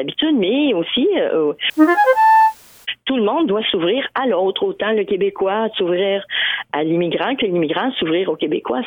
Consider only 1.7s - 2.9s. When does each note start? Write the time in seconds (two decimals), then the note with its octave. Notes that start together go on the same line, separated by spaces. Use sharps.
1.77 D#4
1.86 F4
1.95 G#5
2.05 C5
2.14 A5